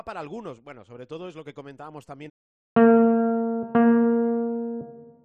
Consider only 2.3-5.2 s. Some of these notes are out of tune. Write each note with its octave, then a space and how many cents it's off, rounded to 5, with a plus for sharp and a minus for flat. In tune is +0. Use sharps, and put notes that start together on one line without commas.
A#3 -30
A#3 +0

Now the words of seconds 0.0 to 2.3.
para algunos. Bueno, sobre todo es lo que comentábamos también